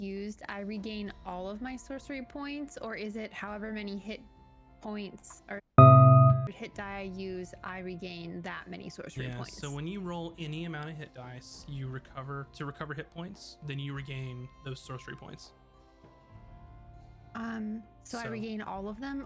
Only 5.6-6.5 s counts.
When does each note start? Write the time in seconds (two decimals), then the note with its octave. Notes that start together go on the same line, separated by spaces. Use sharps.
5.78 A2 C3 E5 D#6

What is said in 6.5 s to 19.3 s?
hit die I use, I regain that many sorcery Yeah. points? So when you roll any amount of hit dice, you recover to recover hit points. Then you regain those sorcery points. Um, so, I regain all of them,